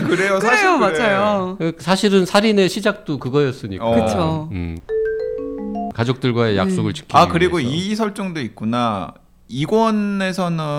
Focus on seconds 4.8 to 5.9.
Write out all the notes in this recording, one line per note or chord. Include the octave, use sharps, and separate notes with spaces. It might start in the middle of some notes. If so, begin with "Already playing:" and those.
A4
G6
B4
C#4
G#3
F5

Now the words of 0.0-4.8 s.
그래요. 사실 그래요, 그래. 맞아요. 그 사실은 살인의 시작도 그거였으니까. 어. 그쵸. 음,